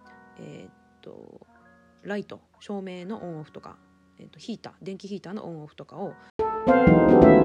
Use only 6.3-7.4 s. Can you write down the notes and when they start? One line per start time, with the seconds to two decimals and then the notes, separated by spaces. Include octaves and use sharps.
6.39 A4
6.67 B3 C4 C5 F5
6.87 E3 F#3 G#3 A#3 D#4
7.08 B3 C#4 F#4 G4 A4
7.22 D#3 A3 C#4 E4 F4 E5